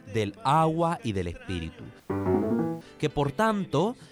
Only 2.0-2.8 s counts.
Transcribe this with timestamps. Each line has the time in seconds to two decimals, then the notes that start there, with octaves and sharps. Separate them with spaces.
2.10 G2 G3
2.26 F#2 F#3
2.34 G#2 G#3
2.42 A2 A3
2.50 A#2 A#3
2.59 E3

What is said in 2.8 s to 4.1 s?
Que por tanto,